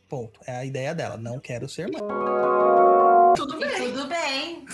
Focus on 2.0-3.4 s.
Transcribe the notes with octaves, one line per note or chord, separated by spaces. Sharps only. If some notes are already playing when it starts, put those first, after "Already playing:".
Already playing: G#3 G#4
B2 C#4 C#5
D#5
C#4 C#5
G#3 C#4 F#4 G#4
A#3 A#4
F#3 F#4
F4